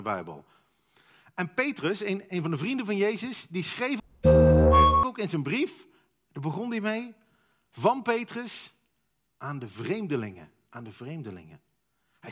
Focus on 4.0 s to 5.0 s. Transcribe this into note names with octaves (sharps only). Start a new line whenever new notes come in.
D#2 C5
C#6